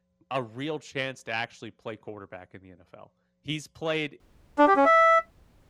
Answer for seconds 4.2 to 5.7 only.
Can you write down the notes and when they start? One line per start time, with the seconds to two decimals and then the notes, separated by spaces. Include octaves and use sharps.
4.58 D4
4.67 G4
4.76 C#4
4.85 E5